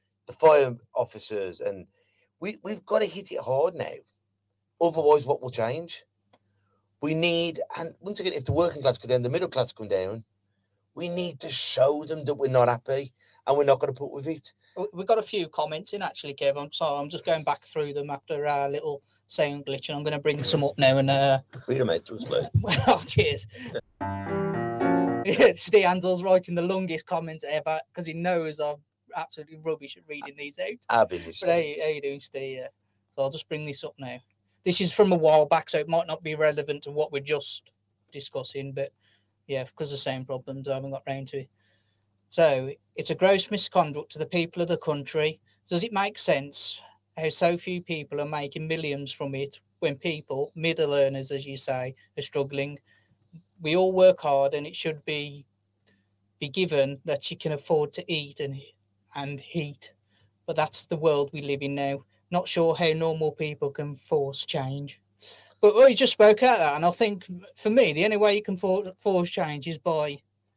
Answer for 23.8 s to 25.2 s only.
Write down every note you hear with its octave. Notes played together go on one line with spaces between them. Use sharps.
G2
E3 G3
A#2
F3 A#3 C#4 F#4
A#2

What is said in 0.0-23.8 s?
the fire officers and we we've got to hit it hard now, otherwise, what will change? We need, and once again, if the working class go down, the middle class come down. We need to show them that we're not happy and we're not going to put with it. We- We've got a few comments in actually, Kev. I'm sorry, I'm just going back through them after our little sound glitch, and I'm going to bring some up now. And uh, Read them out to us, Lou. well, cheers.